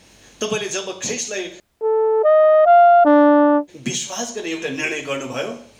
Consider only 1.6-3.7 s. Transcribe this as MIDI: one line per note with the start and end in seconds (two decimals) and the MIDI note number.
1.82 2.20 69
2.24 2.64 75
2.66 3.05 77
3.05 3.58 62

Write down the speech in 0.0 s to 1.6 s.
तपाईँले जब ख्रिस्टलाई